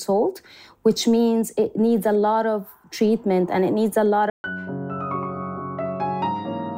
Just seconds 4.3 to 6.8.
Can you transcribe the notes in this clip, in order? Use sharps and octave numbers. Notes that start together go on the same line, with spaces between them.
F#2 F#6
C#3 F#3
F#2 E6
D#6
C#3 F#3 C#6
C#6
F#2
C#3 F#3
F#2 E5
C#3 F#3 G#5
G#2 A#5
E3 A#3 C#4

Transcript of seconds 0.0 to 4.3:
salt, which means it needs a lot of treatment and it needs a lot